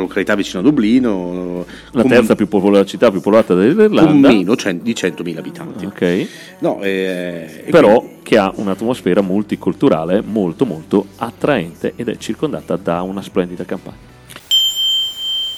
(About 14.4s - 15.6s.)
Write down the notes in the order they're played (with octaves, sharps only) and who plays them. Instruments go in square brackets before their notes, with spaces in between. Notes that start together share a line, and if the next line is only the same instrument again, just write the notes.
[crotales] G7